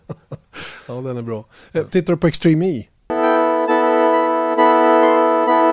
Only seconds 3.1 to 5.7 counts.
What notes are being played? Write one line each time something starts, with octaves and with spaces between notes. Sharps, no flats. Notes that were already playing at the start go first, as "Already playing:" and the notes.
Already playing: B3 E4 A4
G5
B3 E4 A4 A5
B5
B3 E4 A4 B5
C6
B3 E4 A4 B5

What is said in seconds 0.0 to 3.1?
ja, den är bra. Eh, tittar du på Extreme E?